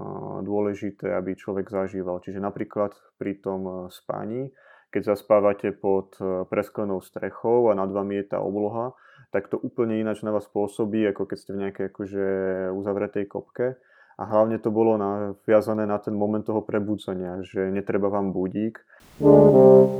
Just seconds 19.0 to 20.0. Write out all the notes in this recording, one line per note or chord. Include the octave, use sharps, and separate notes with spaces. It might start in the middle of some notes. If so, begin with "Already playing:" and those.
D2 D3 G#3 D4
C3 G3 C4 G4